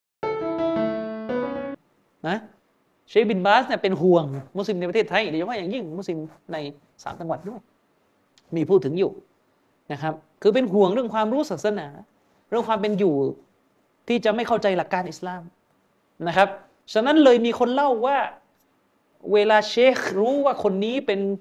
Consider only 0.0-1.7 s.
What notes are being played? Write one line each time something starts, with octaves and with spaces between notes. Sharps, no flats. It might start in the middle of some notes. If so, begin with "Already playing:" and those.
A4
E4
E4
A3
B3
C#4
C#4